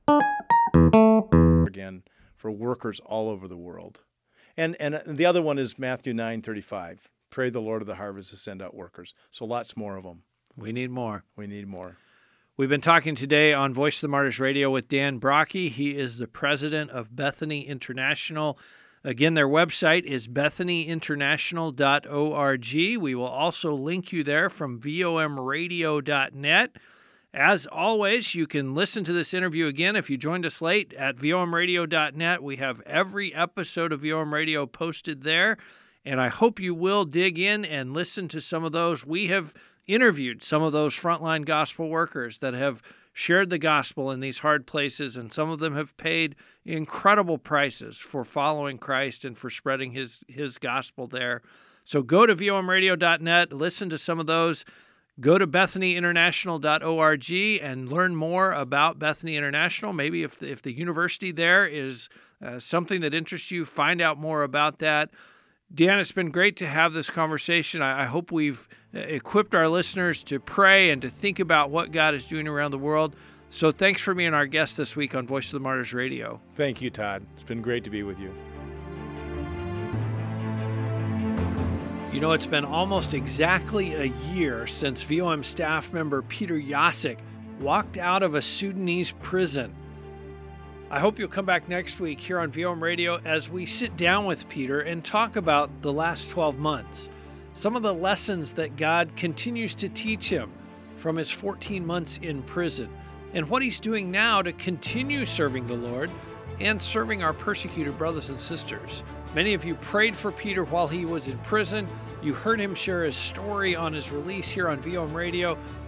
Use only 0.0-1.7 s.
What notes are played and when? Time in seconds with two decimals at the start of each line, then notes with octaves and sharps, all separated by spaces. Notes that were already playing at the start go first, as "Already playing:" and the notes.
0.08 D4
0.20 G#5
0.50 A#5
0.74 E2
0.93 A3
1.32 E2